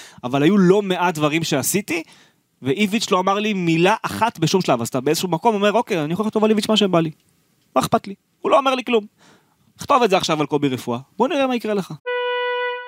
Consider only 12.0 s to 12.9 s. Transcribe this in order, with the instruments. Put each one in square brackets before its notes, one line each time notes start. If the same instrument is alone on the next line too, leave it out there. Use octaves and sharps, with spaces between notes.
[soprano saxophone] B4